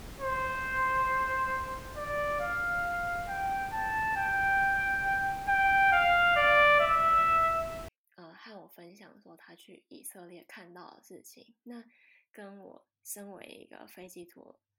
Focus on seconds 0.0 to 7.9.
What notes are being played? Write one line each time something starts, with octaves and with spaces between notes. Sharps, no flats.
C5
D5
F5
G5
A5
G5
G5
F5
D5
E5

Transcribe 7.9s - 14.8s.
呃和我分享说他去以色列看到的事情，那跟我身为一个非基督